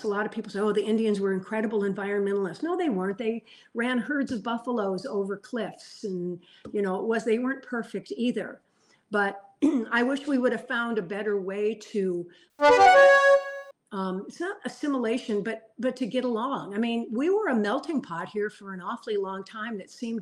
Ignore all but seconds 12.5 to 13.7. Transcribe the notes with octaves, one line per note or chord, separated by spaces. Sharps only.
D4
B4
G4
F#5
C#5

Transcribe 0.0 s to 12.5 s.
A lot of people say oh the indians were incredible environmentalists. No they weren't. They ran herds of buffaloes over cliffs and you know it was they weren't perfect either but i wish we would have found a better way to